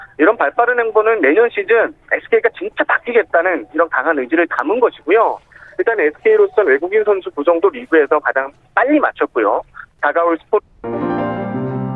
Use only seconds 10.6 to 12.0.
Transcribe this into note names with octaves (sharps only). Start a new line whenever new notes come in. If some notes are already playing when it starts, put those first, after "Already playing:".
A#2 F4 A#4
D4 G4
F3 C4 F4
D5 G5
A#2 C5 F5
G3
C3
G3